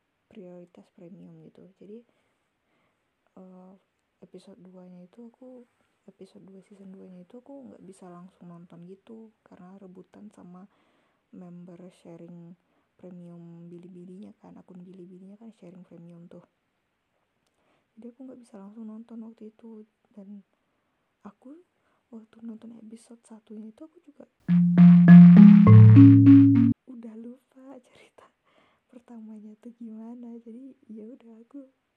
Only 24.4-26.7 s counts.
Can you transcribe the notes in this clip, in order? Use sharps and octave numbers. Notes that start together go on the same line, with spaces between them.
F3
F3
F3
G#3
A2
C#4
C#4
A#3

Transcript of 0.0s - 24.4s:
prioritas premium gitu. Jadi uh, episode 2 nya itu aku episode 2 season 2 nya itu aku nggak bisa langsung nonton gitu. Karena rebutan sama member sharing premium bili-bilinya kan akun bili-bilinya kan sharing premium tuh. Jadi aku nggak bisa langsung nonton waktu itu. Dan aku waktu nonton episode satunya itu aku juga